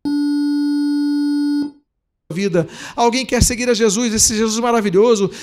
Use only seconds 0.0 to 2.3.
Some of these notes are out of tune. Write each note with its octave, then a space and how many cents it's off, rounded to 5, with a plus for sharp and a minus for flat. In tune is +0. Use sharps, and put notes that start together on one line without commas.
D4 -20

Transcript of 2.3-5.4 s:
vida. Alguém quer seguir a Jesus, esse Jesus maravilhoso,